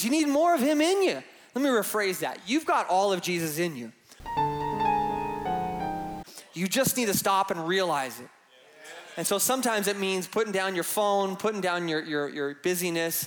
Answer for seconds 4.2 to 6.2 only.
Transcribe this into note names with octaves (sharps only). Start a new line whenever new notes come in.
A#5
D3 A5
A#5
G#3
A5
G#5
G#3
F3 F#5
D#4 G5